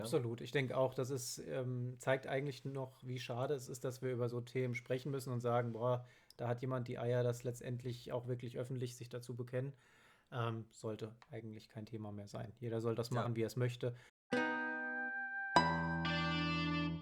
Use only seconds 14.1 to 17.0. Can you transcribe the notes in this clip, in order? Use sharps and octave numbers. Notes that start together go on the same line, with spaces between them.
B3 D#4 G5
E2 B5
D4 D5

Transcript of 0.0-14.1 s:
Absolut, ich denke auch, das ist, ähm, zeigt eigentlich noch, wie schade es ist, dass wir über so Themen sprechen müssen und sagen, boah, da hat jemand die Eier, das letztendlich auch wirklich öffentlich sich dazu bekennen. Ähm, sollte eigentlich kein Thema mehr sein. Jeder soll das machen, ja. wie er es möchte.